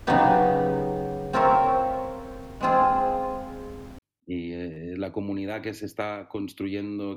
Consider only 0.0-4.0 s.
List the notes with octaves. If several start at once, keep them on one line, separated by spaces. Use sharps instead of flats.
C#3 F#3 B3 D#4 G4
C4 F4 A#4 C#5 E5
G#3 C4 F4 G#4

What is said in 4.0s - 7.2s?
Y eh, la comunidad que se está construyendo,